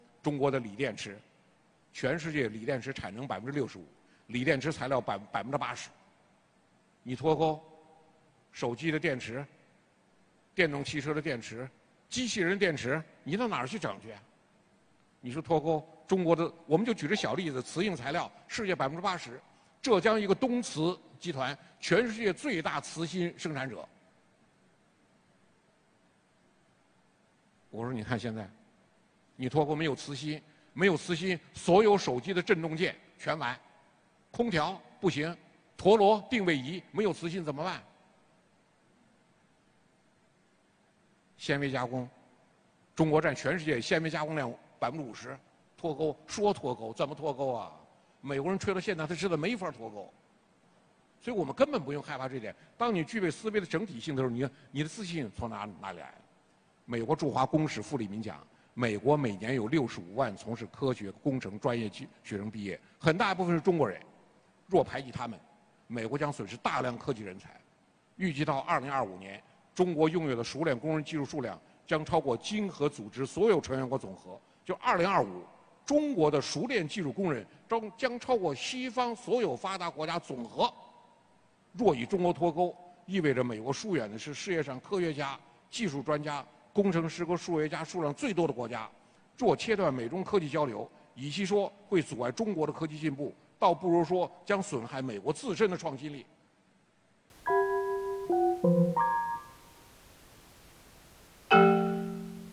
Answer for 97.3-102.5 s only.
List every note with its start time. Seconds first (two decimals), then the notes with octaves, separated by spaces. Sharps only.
97.46 G4 F5 B5 G#6
98.30 F4 F#5
98.63 E3 F3 B4 C5
98.97 A#5 C6 D6 G#6
101.51 F3 A3 G4 A4 G5